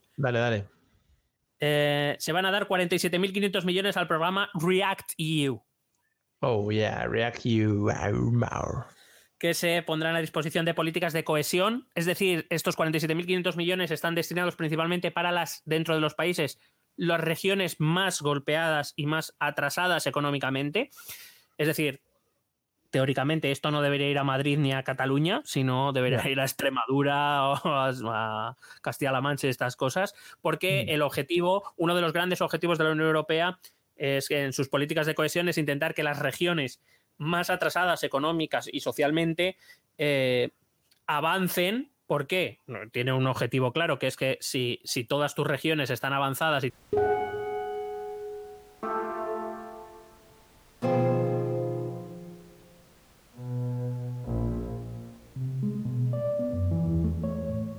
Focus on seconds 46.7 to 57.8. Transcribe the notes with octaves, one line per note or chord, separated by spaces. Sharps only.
G#4 F#5
A3 F4 G4 A4
B2 D#3 F3 G#4 C5 G5
B2
A#1
C3
G#3
B2
D5
B3
F#2
E3
E2
A3
C#5
A2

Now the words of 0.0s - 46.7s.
Dale, dale. Eh, se van a dar 47.500 millones al programa React EU, Oh, yeah, React You. Que se pondrán a disposición de políticas de cohesión. Es decir, estos 47.500 millones están destinados principalmente para las, dentro de los países, las regiones más golpeadas y más atrasadas económicamente. Es decir, teóricamente esto no debería ir a Madrid ni a Cataluña, sino debería ir a Extremadura o a, Castilla-La Mancha estas cosas, porque Mm. el objetivo, uno de los grandes objetivos de la Unión Europea es que en sus políticas de cohesión es intentar que las regiones más atrasadas económicas y socialmente eh, avancen. ¿Por qué? Tiene un objetivo claro, que es que si, si todas tus regiones están avanzadas y